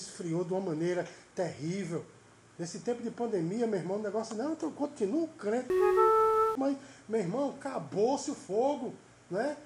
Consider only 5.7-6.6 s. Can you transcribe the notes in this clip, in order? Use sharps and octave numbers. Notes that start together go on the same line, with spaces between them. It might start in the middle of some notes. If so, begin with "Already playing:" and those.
Already playing: F#4
G#4
A4